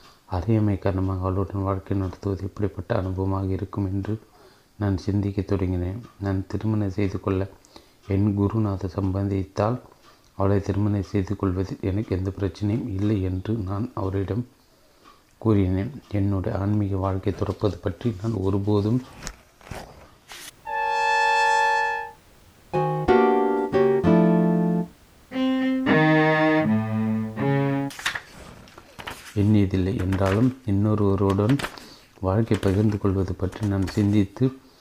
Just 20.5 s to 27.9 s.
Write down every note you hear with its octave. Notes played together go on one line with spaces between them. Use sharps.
A#4 C#5 G#5 A5
D#3 F#4 C5 G#5
A#3 B3 D4 F#4 G4 A#4
C#3 A#3 F#4 G4 C#5
F3 A3 D4 E4
C4
D#3
A2
C#3